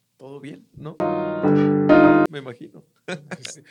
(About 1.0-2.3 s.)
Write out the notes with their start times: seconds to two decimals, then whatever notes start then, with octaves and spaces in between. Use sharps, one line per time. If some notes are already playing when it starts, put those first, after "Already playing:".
Already playing: G2 D#3 F#3 D#4 F4
1.43 G2 D3 G3
1.89 D#4 F4
2.04 D#4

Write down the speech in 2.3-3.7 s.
Me imagino. Sí.